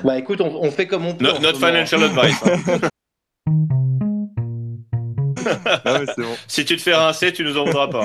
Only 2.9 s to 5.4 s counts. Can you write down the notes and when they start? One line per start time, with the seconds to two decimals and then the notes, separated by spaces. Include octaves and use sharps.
3.47 D#3
3.70 C3
4.01 G#3
4.37 A#2
4.93 A#2
5.18 C#3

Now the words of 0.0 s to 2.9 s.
Bah écoute, on, on, fait comme on peut. notre financial advice.